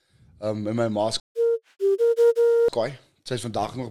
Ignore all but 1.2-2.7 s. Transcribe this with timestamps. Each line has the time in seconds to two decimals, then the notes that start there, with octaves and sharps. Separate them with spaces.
1.37 A#4
1.81 G4
1.99 A#4
2.17 A#4
2.36 A#4